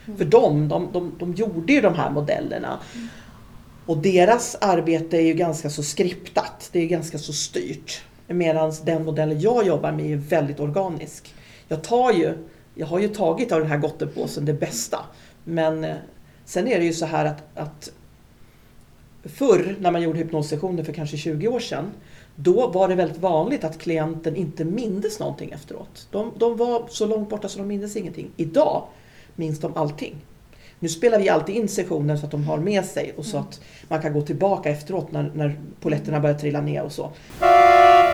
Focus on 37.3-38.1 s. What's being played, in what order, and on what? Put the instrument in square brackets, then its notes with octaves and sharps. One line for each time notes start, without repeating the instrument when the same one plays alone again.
[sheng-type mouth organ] F4 F#4 D5 E5 F5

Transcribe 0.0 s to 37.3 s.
för dem. De, de, de gjorde ju de här modellerna. Och deras arbete är ju ganska så skriptat, det är ganska så styrt. Medan den modellen jag jobbar med är väldigt organisk. Jag, tar ju, jag har ju tagit av den här gottepåsen det bästa. Men eh, sen är det ju så här att, att Förr när man gjorde hypnossessioner för kanske 20 år sedan, då var det väldigt vanligt att klienten inte mindes någonting efteråt. De, de var så långt borta så de mindes ingenting. Idag minns de allting. Nu spelar vi alltid in sessioner så att de har med sig och så mm. att man kan gå tillbaka efteråt när, när poletterna börjar trilla ner och så.